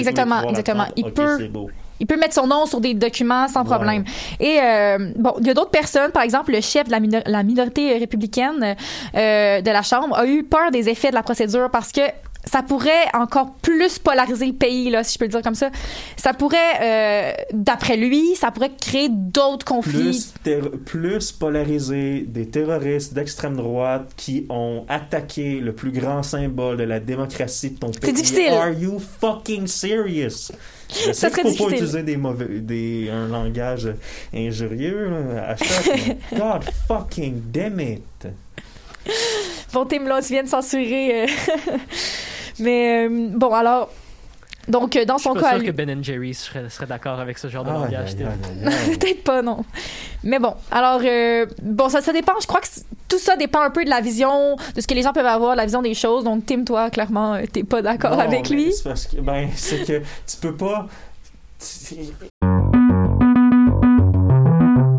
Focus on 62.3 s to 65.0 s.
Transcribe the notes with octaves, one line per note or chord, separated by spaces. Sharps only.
F#2
F#1
B3
F#2
F#1
B3
B3
B3
F#1
B3
F#2
F#2
C3
E3
B3
C3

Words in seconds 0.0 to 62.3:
exactement, exactement. Il peut- beau. il peut mettre son nom sur des documents sans Ouais. problème et euh, bon il y a d'autres personnes par exemple le chef de la, minor- la minorité républicaine euh, de la chambre a eu peur des effets de la procédure parce que ça pourrait encore plus polariser le pays, là, si je peux le dire comme ça. Ça pourrait, euh, d'après lui, ça pourrait créer d'autres conflits. Plus, plus polarisé des terroristes d'extrême droite qui ont attaqué le plus grand symbole de la démocratie de ton pays. difficile. Are you fucking serious? Je sais Ça serait faut pas difficile. utiliser des mauvais, des, un langage injurieux à chaque. God fucking damn it. Bon, Tim, là, tu viens de censurer. euh. Mais euh, bon, alors. Donc, euh, dans Je suis son pas cas. sûr lui- que Ben Jerry serait, serait d'accord avec ce genre de langage. aïe. Peut-être pas, non. Mais bon, alors, euh, bon, ça, ça dépend. Je crois que tout ça dépend un peu de la vision, de ce que les gens peuvent avoir, de la vision des choses. Donc, Tim, toi, clairement, euh, t'es pas d'accord avec lui. C'est parce que, ben, c'est que tu peux pas.